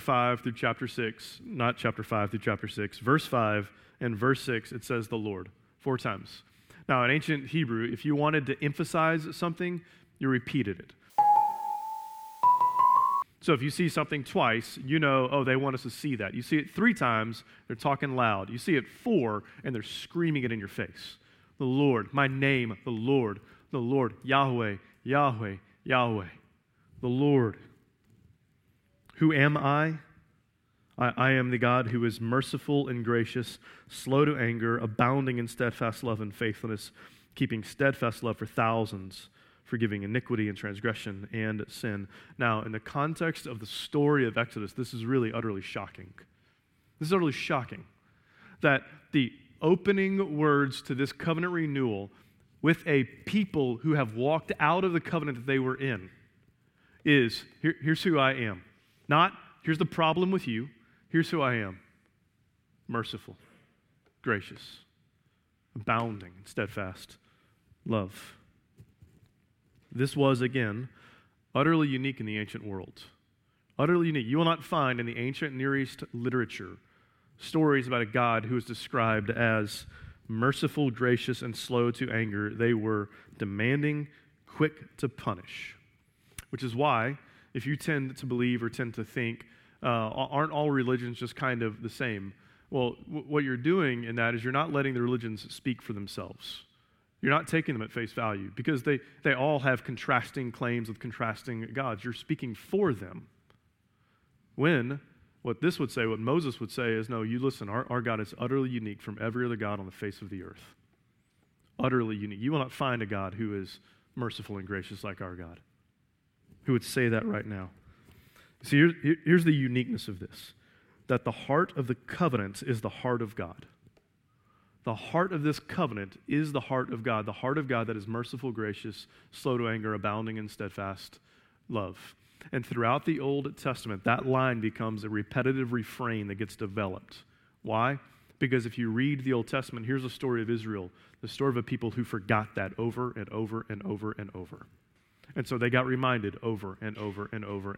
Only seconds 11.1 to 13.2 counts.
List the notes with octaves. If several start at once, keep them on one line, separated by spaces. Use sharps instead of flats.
G#5
A5
B5
B5
C6
C#6